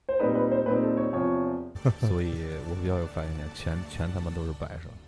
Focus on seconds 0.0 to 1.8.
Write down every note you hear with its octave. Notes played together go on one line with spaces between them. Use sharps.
C5
A#2 G3 C4 D#4 B4
B4
C5
A#2 G3 C4 D#4 B4
A4
C#5
E2 C3 F3 C#5